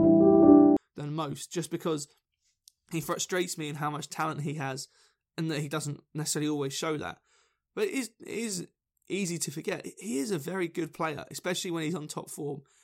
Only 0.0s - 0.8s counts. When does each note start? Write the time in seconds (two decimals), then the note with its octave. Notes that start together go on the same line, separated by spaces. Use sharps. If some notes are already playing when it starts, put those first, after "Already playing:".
Already playing: A2 E3 G3 D4 E4
0.20 G4
0.32 E4
0.42 D4 G4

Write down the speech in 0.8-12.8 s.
than most, just because he frustrates me in how much talent he has, and that he doesn't necessarily always show that. But it is, it is easy to forget. He is a very good player, especially when he's on top form.